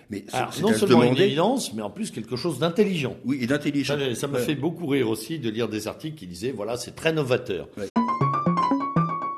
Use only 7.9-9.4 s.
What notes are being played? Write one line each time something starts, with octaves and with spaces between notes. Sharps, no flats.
A#3 B5
C6
C#3 C#6
D6
F3 C#6
C6
B5
C#4
C#6
E3 D6
C#6
C#6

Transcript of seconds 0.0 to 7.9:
Mais Alors, non seulement une évidence, mais en plus quelque chose d'intelligent. Oui, et d'intelligent. Ça m'a fait beaucoup rire aussi de lire des articles qui disaient, voilà, c'est très novateur.